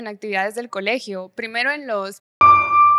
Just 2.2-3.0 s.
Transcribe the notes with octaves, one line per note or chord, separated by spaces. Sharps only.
D6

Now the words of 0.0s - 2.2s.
en actividades del colegio. Primero en los,